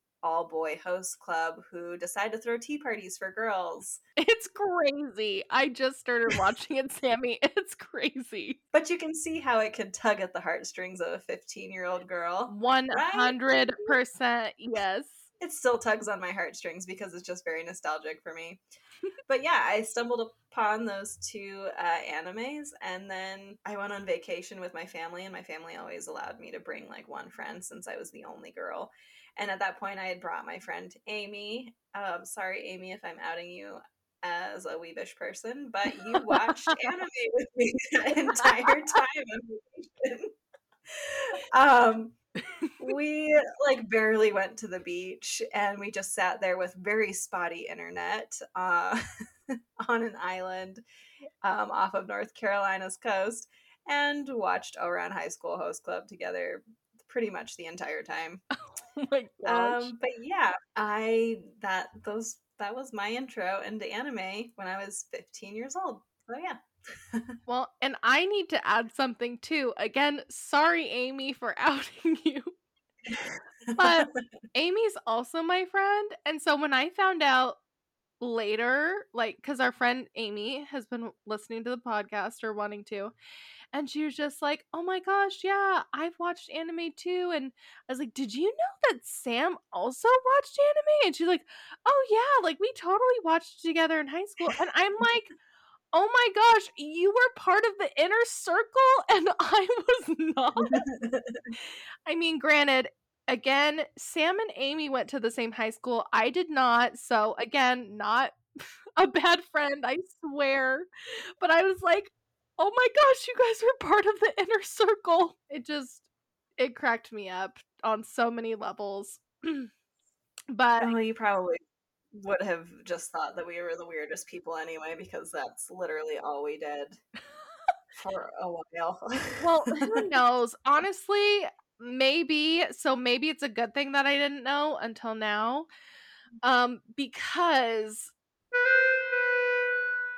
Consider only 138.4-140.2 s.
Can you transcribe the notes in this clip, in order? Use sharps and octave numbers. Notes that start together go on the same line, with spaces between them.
B4
C5
B4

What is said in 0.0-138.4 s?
all boy host club who decide to throw tea parties for girls. it's crazy. I just started watching it, Sammy. It's crazy. But you can see how it could tug at the heartstrings of a 15 year old girl. 100% yes. It still tugs on my heartstrings because it's just very nostalgic for me. but yeah, I stumbled upon those two uh, animes, and then I went on vacation with my family, and my family always allowed me to bring like one friend since I was the only girl. And at that point, I had brought my friend Amy. Um, sorry, Amy, if I'm outing you as a weebish person, but you watched anime with me the entire time on vacation. Um, we like barely went to the beach and we just sat there with very spotty internet uh, on an island um, off of North Carolina's coast and watched Ouran High School Host Club together pretty much the entire time. Oh my gosh. Um, but yeah, I that those that was my intro into anime when I was 15 years old. So yeah. well, and I need to add something too. Again, sorry, Amy, for outing you. but Amy's also my friend. And so when I found out later, like, because our friend Amy has been listening to the podcast or wanting to, and she was just like, oh my gosh, yeah, I've watched anime too. And I was like, did you know that Sam also watched anime? And she's like, oh yeah, like, we totally watched together in high school. And I'm like, oh my gosh, you were part of the inner circle and I was not. I mean, granted, again, Sam and Amy went to the same high school. I did not. So, again, not a bad friend, I swear. But I was like, oh my gosh, you guys were part of the inner circle. It just, it cracked me up on so many levels. but. Oh, you probably would have just thought that we were the weirdest people anyway, because that's literally all we did for a while. well, who knows? Honestly, maybe. So maybe it's a good thing that I didn't know until now. Um, because